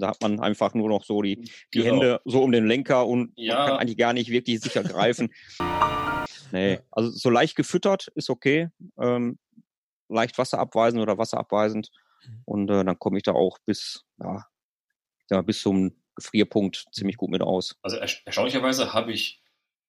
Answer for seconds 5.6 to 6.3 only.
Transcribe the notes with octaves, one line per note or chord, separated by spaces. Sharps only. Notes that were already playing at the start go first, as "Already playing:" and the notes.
Already playing: F2 D3 F3 A#5 D6
A#5 D6
F6